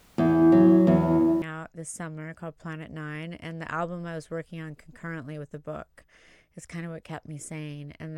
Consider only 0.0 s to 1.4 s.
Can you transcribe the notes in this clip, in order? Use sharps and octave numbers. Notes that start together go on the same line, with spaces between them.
E2
F#3
E2